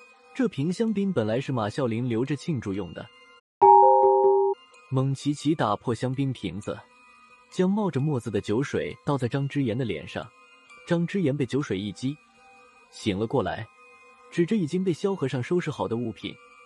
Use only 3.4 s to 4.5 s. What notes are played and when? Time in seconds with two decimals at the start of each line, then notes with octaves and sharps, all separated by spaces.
3.62 G4 G#5 A#5
3.82 C5
4.03 G4
4.24 G4